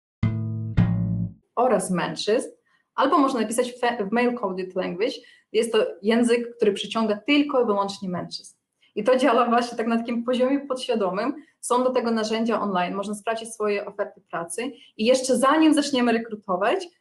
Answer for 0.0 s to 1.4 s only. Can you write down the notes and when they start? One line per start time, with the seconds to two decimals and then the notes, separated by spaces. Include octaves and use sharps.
0.23 A2 D#3
0.77 A1 A2 F3 G#3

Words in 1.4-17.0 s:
oraz mężczyzn, albo można napisać w male coded language, jest to język, który przyciąga tylko i wyłącznie mężczyzn. I to działa właśnie tak na takim poziomie podświadomym. Są do tego narzędzia online, można sprawdzić swoje oferty pracy i jeszcze zanim zaczniemy rekrutować,